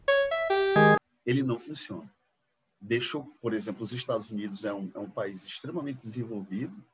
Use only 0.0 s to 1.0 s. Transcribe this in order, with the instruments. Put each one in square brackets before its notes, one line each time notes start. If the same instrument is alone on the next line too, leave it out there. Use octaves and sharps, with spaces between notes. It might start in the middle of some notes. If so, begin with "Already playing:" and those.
[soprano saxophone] C#5
E5
G4
[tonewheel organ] D#3 G#3 G#4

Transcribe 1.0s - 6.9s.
Ele não funciona. Deixou, por exemplo, os Estados Unidos é um, é um país extremamente desenvolvido,